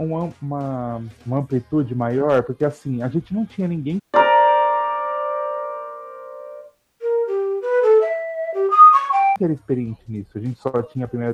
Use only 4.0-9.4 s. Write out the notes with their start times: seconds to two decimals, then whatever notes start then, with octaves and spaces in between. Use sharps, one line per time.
4.14 A#4 C5 D5
7.01 A#4
7.27 G4
7.62 B4
7.83 A4
8.01 E5
8.54 G4
8.70 D#6
8.93 C#6
9.12 G5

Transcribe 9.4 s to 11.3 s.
que era experiente nisso, a gente só tinha a primeira